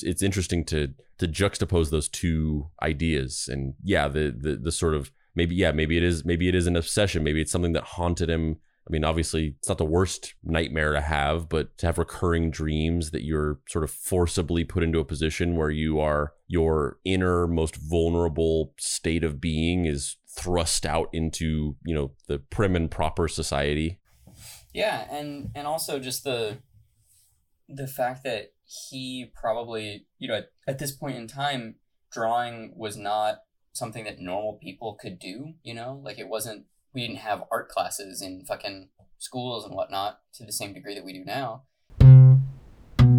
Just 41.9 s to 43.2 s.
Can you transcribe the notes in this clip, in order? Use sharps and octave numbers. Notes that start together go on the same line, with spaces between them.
C3
B2